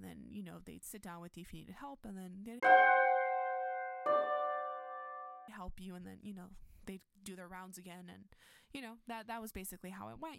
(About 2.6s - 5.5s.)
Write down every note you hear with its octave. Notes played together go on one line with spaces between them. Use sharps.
C5 F#5 G5
D5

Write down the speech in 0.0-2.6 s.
then you know they'd sit down with you if you needed help, and then they'd